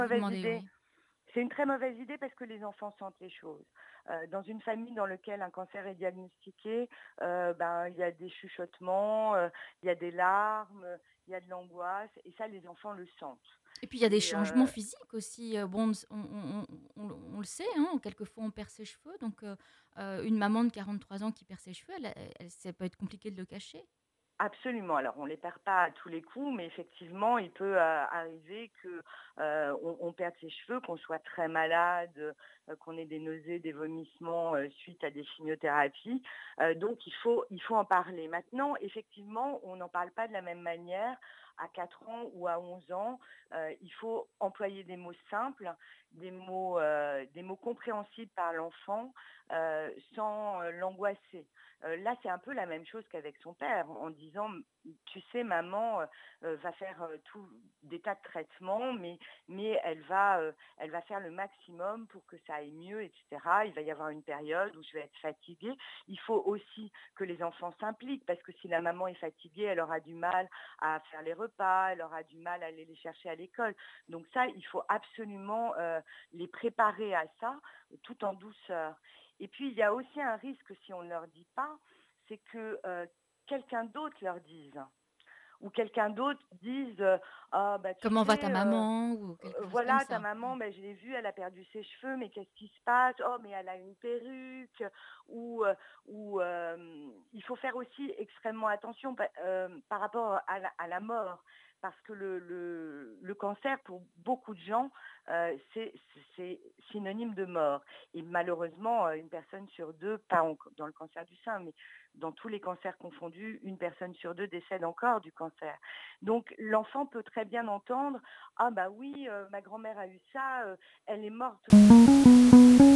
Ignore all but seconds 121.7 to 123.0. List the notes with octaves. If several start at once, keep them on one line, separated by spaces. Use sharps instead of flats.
G#3
A#3
C#4
B3
B3
C#4